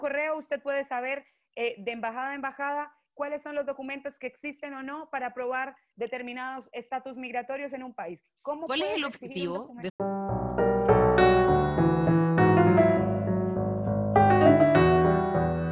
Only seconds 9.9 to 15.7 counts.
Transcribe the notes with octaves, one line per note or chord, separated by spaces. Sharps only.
G3
B1
G3 A#4
B1 A4
G3 F#4
D2
E3
E3
G#2 F#4
F4
F#3
E4
G#1
F#3
G#1
G#1
G#1 G4
F#4
D#4
D3 E4
E4
E2 F#4
G3
E2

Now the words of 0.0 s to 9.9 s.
correo usted puede saber eh, de embajada a embajada cuáles son los documentos que existen o no para aprobar determinados estatus migratorios en un país. ¿Cuál es el objetivo de